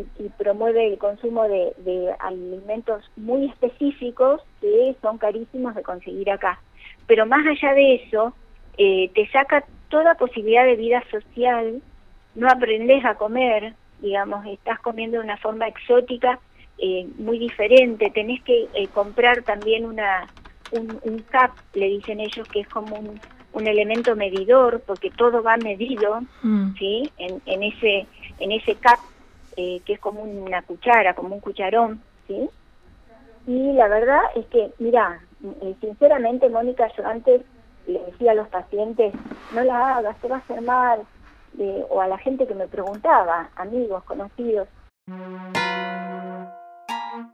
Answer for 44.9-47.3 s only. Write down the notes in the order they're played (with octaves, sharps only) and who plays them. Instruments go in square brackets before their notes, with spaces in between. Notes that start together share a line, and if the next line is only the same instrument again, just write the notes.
[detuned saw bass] F#3
[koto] F4 B4 [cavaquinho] A#5
[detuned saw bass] A#3 [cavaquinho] G#5 A#5 B5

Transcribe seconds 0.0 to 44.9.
promueve el consumo de, de, alimentos muy específicos que son carísimos de conseguir acá. Pero más allá de eso, eh, te saca toda posibilidad de vida social, no aprendes a comer, digamos, estás comiendo de una forma exótica eh, muy diferente, tenés que eh, comprar también una un, CAP, le dicen ellos, que es como un, un elemento medidor, porque todo va medido, mm. ¿sí? En, en, ese, en ese CAP, eh, que es como una cuchara, como un cucharón, ¿sí? Y la verdad es que, mira, sinceramente, Mónica, yo antes le decía a los pacientes, no la hagas, te va a hacer mal, o a la gente que me preguntaba, amigos, conocidos.